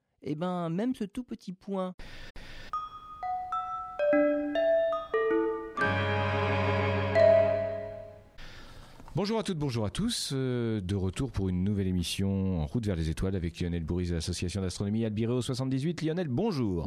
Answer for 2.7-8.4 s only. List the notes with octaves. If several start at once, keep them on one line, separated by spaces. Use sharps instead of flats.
D#6
F#5
E6
D5
D4
E5
D#6
A4
E4
G2 C#3 G#3 D6 G6
D#5 E5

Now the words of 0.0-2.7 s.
eh ben, même ce tout petit point.